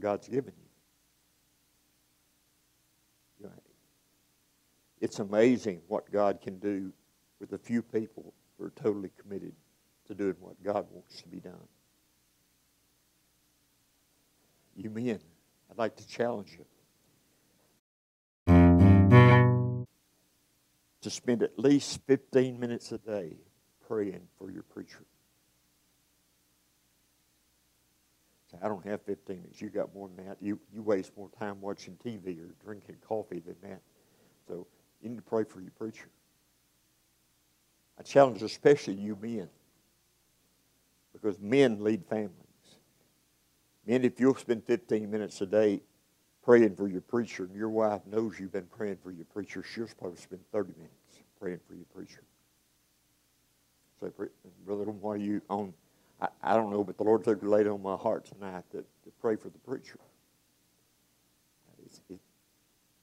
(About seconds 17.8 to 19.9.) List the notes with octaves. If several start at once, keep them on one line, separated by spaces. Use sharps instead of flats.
F2
G2
B2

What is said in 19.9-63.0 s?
to spend at least 15 minutes a day praying for your preacher. I don't have 15 minutes. You got more than that. You, you waste more time watching TV or drinking coffee than that. So you need to pray for your preacher. I challenge especially you men because men lead families. Men, if you'll spend 15 minutes a day praying for your preacher and your wife knows you've been praying for your preacher, she'll probably spend 30 minutes praying for your preacher. So, Brother, why are you on I, I don't know, but the Lord took laid on my heart tonight to, to pray for the preacher. It,